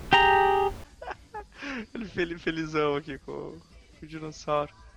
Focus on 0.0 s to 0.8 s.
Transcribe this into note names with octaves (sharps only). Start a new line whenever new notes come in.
G4 G#4 A#5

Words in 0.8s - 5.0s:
Ele fel- felizão aqui com, com o dinossauro.